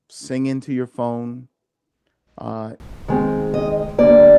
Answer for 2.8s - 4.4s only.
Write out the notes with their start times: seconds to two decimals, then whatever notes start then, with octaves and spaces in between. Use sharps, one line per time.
3.08 D#3 G#3 C4
3.54 D#5
3.98 D3 G3 A#3 D5